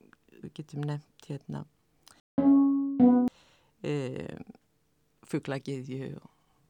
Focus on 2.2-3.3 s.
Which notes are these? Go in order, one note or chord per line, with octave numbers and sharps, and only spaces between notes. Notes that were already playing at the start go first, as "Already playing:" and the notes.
C#4
B3